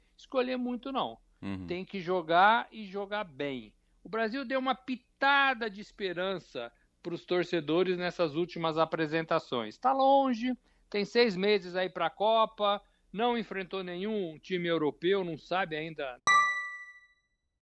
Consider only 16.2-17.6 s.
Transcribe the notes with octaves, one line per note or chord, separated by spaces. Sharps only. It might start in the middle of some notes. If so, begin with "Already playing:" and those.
D6 B6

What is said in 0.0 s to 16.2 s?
escolher muito, não. Uhum. Tem que jogar e jogar bem. O Brasil deu uma pitada de esperança para os torcedores nessas últimas apresentações. Está longe, tem seis meses aí para a Copa, não enfrentou nenhum time europeu, não sabe ainda